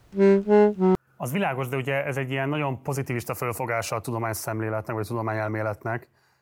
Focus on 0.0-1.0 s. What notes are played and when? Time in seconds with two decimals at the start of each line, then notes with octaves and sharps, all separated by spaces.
0.15 G3
0.46 G#3
0.77 F#3